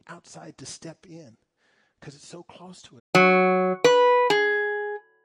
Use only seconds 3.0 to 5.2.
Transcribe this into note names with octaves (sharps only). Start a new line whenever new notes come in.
F#3
B4
G#4